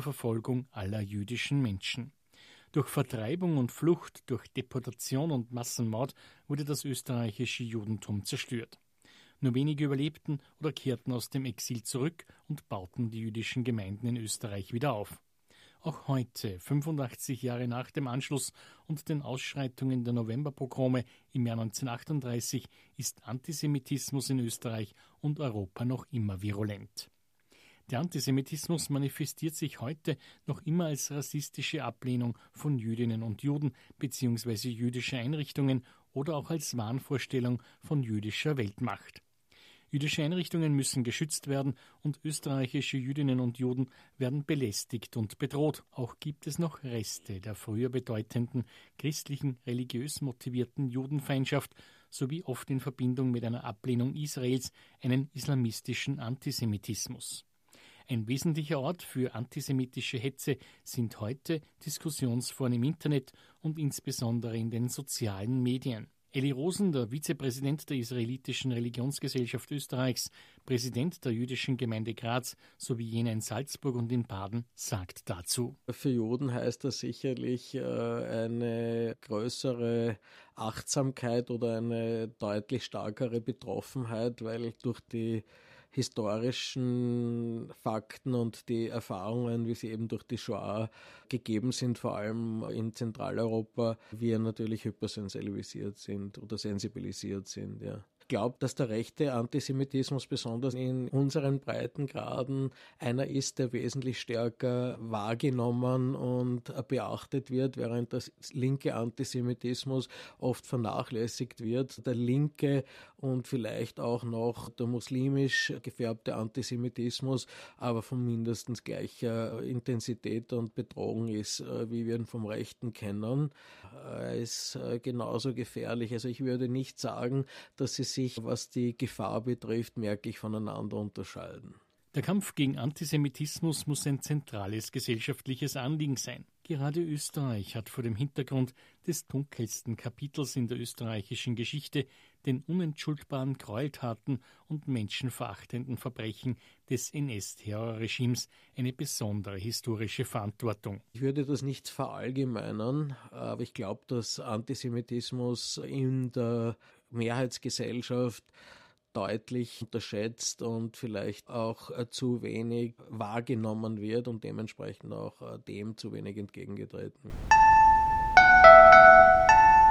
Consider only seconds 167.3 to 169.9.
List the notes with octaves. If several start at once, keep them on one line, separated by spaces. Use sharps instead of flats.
A5
F#5
E5
F#5
A5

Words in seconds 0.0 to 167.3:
Verfolgung aller jüdischen Menschen. Durch Vertreibung und Flucht, durch Deportation und Massenmord wurde das österreichische Judentum zerstört. Nur wenige überlebten oder kehrten aus dem Exil zurück und bauten die jüdischen Gemeinden in Österreich wieder auf. Auch heute, 85 Jahre nach dem Anschluss und den Ausschreitungen der Novemberpogrome im Jahr 1938, ist Antisemitismus in Österreich und Europa noch immer virulent. Der Antisemitismus manifestiert sich heute noch immer als rassistische Ablehnung von Jüdinnen und Juden bzw. jüdische Einrichtungen oder auch als Wahnvorstellung von jüdischer Weltmacht. Jüdische Einrichtungen müssen geschützt werden und österreichische Jüdinnen und Juden werden belästigt und bedroht. Auch gibt es noch Reste der früher bedeutenden christlichen, religiös motivierten Judenfeindschaft sowie oft in Verbindung mit einer Ablehnung Israels einen islamistischen Antisemitismus. Ein wesentlicher Ort für antisemitische Hetze sind heute Diskussionsforen im Internet und insbesondere in den sozialen Medien. Eli Rosen, der Vizepräsident der Israelitischen Religionsgesellschaft Österreichs, Präsident der jüdischen Gemeinde Graz sowie jener in Salzburg und in Baden, sagt dazu. Für Juden heißt das sicherlich äh, eine größere Achtsamkeit oder eine deutlich stärkere Betroffenheit, weil durch die historischen Fakten und die Erfahrungen, wie sie eben durch die Shoah gegeben sind, vor allem in Zentraleuropa, wir natürlich hypersensibilisiert sind oder sensibilisiert sind, ja glaube, dass der rechte Antisemitismus besonders in unseren Breitengraden einer ist, der wesentlich stärker wahrgenommen und beachtet wird, während das linke Antisemitismus oft vernachlässigt wird. Der linke und vielleicht auch noch der muslimisch gefärbte Antisemitismus, aber von mindestens gleicher Intensität und Bedrohung ist, äh, wie wir ihn vom Rechten kennen, er ist äh, genauso gefährlich. Also ich würde nicht sagen, dass sie sich was die Gefahr betrifft, merklich voneinander unterscheiden. Der Kampf gegen Antisemitismus muss ein zentrales gesellschaftliches Anliegen sein. Gerade Österreich hat vor dem Hintergrund des dunkelsten Kapitels in der österreichischen Geschichte, den unentschuldbaren Gräueltaten und menschenverachtenden Verbrechen des NS-Terrorregimes, eine besondere historische Verantwortung. Ich würde das nicht verallgemeinern, aber ich glaube, dass Antisemitismus in der Mehrheitsgesellschaft deutlich unterschätzt und vielleicht auch äh, zu wenig wahrgenommen wird und dementsprechend auch äh, dem zu wenig entgegengetreten